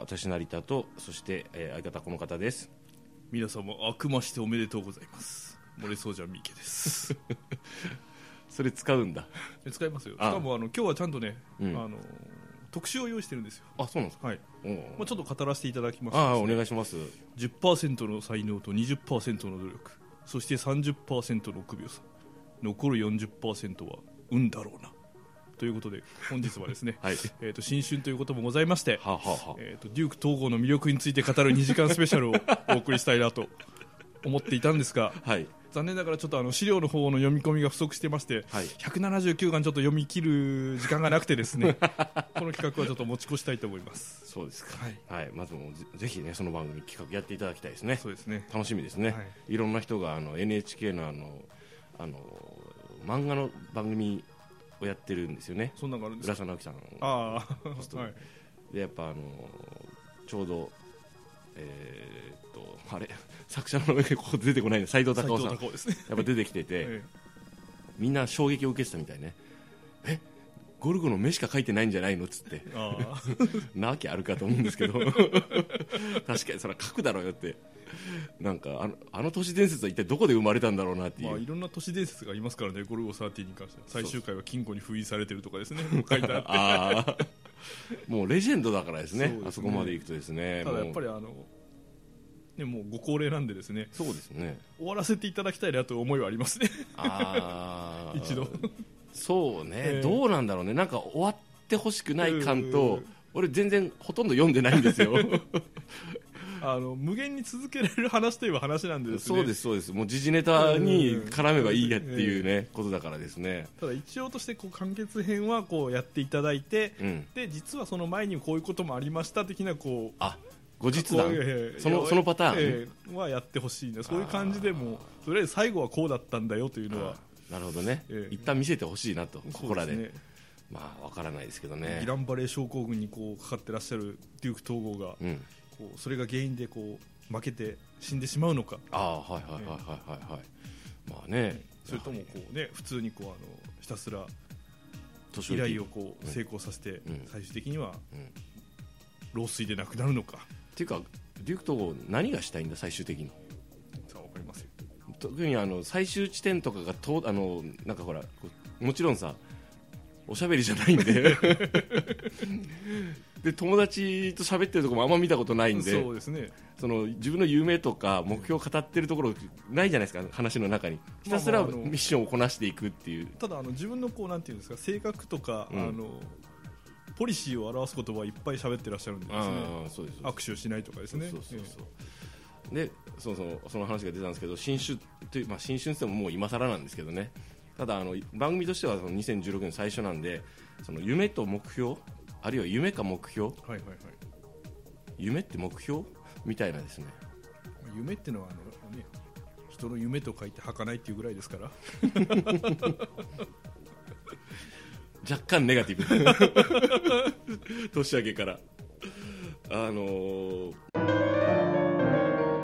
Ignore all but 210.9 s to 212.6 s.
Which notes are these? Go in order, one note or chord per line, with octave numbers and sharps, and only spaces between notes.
G#2 E3 B4
C5
C#5
D5
D#5
G2 D3 F3 D5
C#5
C2 C3 D#3 C5
C#5
C5
A#4